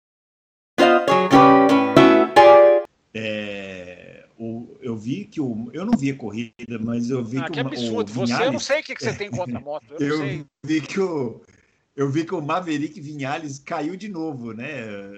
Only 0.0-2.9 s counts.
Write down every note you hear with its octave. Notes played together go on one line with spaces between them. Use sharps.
B3 F4 C5 D#5 F5
F#3 G#4 C#5
C#3 G3 C#4 F#4 G4 B4
A2 C#4 B4
A3 B3 C#4 E4 F#4 E5
F4 G4 G#4 D5 G#5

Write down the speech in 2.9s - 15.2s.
É, o, eu vi que o. Eu não vi a corrida, mas eu vi ah, que, que absurdo. O, o Vinhales, você, eu não sei o que, que você tem contra a moto. Eu, eu vi que o. Eu vi que o Maverick Vinhales caiu de novo, né?